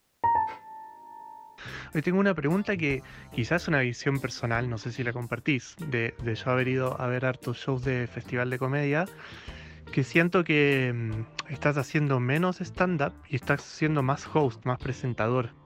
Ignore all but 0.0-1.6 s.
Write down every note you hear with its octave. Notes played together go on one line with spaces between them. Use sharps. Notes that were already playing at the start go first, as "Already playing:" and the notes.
A#5
A5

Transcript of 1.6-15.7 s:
Hoy tengo una pregunta que quizás es una visión personal, no sé si la compartís, de, de yo haber ido a ver hartos shows de festival de comedia que siento que mm, estás haciendo menos stand-up y estás siendo más host, más presentador.